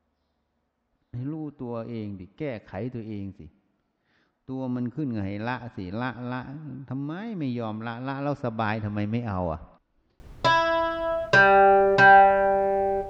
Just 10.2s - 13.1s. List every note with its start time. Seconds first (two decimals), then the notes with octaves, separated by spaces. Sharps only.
10.45 E4
11.33 G3
11.98 G3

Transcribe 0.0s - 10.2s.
ให้รู้ตัวเองดิแก้ไขตัวเองสิตัวมันขึ้นไงละสิละละทำไมไม่ยอมละละแล้วสบายทำไมไม่เอาอะ